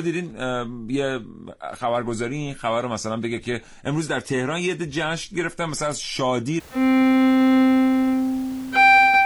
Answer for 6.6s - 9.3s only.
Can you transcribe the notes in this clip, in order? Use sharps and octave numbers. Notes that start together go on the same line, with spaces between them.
C4
G5